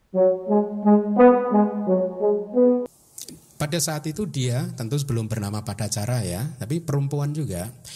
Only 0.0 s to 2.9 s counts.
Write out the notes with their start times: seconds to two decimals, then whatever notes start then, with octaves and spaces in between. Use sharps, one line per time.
0.15 F#3
0.48 G#3
0.84 G#3
1.17 B3
1.51 G#3
1.86 F#3
2.20 G#3
2.54 B3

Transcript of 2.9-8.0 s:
Pada saat itu dia tentu belum bernama pada cara ya, tapi perempuan juga.